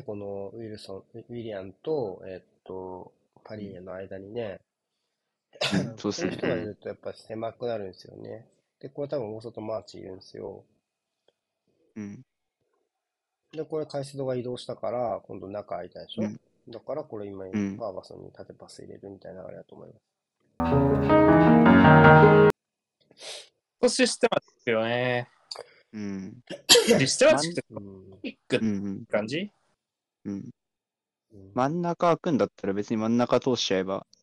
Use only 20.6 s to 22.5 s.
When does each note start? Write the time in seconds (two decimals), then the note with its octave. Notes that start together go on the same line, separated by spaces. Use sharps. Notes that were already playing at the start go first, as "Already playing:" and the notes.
Already playing: E2
20.72 C#3
20.91 G#3
21.09 D#4
21.28 E3
21.47 A#3
21.66 F#2
21.84 D#3
22.04 D#3
22.22 G#3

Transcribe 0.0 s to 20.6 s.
このウィルソン、ウィリアンと、えっと、パリーニャの間にね。うんそうですね人がいるとやっぱ狭くなるんですよね。で、これ多分大外マーチいるんですよ。うん。で、これカイセドが移動したから、今度中空いたでしょ？うんだからこれ今、んファーガソンに縦パス入れるみたいな流れだと思いま